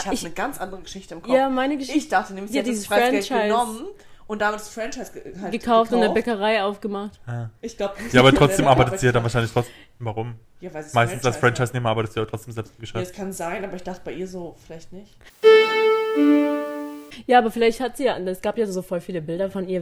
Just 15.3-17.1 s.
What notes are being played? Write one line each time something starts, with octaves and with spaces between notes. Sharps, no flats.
A4
D4